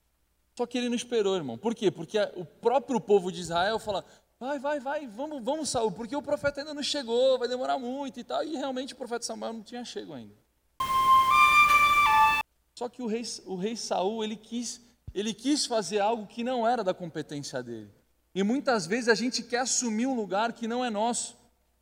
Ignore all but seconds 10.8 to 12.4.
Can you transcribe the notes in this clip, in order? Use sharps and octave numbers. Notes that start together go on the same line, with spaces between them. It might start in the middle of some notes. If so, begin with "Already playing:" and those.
Already playing: C6
D6
D6
A5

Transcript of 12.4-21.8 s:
Só que o rei, o rei Saul, ele quis, ele quis fazer algo que não era da competência dele. E muitas vezes a gente quer assumir um lugar que não é nosso.